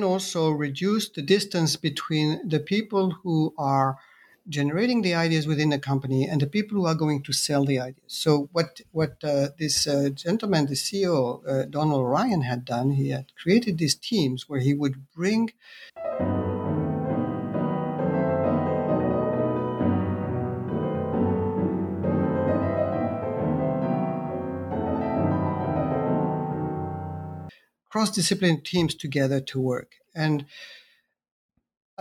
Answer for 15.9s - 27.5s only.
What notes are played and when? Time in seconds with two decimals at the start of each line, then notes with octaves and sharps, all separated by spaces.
15.96 E5
16.04 D#5
16.12 C5
16.19 G2 F#3 B3 D#4 B4
16.34 A4
16.49 B4
16.64 E2 C3 D#3 A3
17.04 C5
17.09 A2 G3 B3 D#4 B4
17.54 D#3 F#3 B3 D#4 B4 D#5
17.98 F#2 D#3 F#3 C4 A4 C5
18.13 C5 E5
18.29 C5 E5
18.43 D#3 G3 B3 B4 D#5
18.66 A4 C5
18.88 E2 B2 F#3 A3 D#4 B4 D#5
18.99 B4 D#5
19.10 B4 D#5
19.22 A4
19.33 B2 A3 D#4 B4
19.56 B4
19.77 G2 F#3 B3 D#4 B4
20.23 E2 B2 G3
20.68 F#2 D#3 A3 D#4 B4
20.82 C5
20.95 B4
21.12 G2 F#3 B3 A4
21.27 A4
21.57 F#2 E3 G3
22.02 F#2 D#3 A3 C4 D#4
22.11 A4
22.23 B4
22.35 C5
22.47 G2 E3 G3 B4 D#5
22.61 C5 E5
22.77 D#5 F#5
22.92 A2 E3 B3 E5 G5
23.22 A4 C5
23.36 E2 C3 D#3 G3 B3
23.59 C5 E5
23.82 D#3 F#3 B3 E5 G5
24.26 F#2 F#3 C4
24.71 E2 C3 E3 A3 F#5 A5
24.86 D#5 F#5
24.95 A5
25.01 E5 G5
25.16 G2 D#3 F#3 C4 D#4
25.31 G5 B5
25.45 F#5 A5
25.60 E2 C3 D#3 E5 G5
25.76 D#5 F#5
25.91 A4 C5
26.06 D#3 F#3 B3
26.51 F#2 D#3 F#3